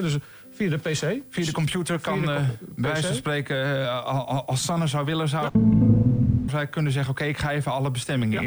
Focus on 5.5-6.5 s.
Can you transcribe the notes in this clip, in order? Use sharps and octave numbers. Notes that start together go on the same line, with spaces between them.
A1 A3
A1
B3
A2
B2
E1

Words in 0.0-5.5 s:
Dus via de PC. Via de computer kan, de eh, com- bij wijze van spreken, eh, al- al- als Sanne zou willen, zou Ja.